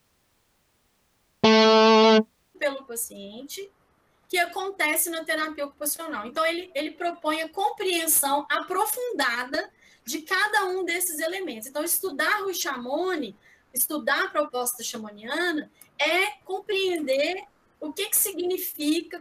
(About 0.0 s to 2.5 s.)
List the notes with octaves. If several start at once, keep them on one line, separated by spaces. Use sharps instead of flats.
A3